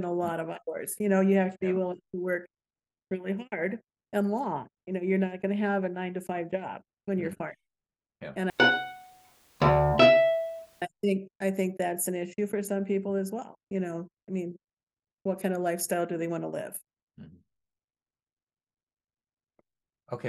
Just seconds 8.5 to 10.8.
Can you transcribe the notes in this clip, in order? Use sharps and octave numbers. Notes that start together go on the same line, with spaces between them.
F#5
D2
E5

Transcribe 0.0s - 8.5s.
a lot of hours. You know, you have to be yeah. willing to work really hard and long. You know, you're not going to have a nine to five job when you're mm-hmm. farming. Yeah. And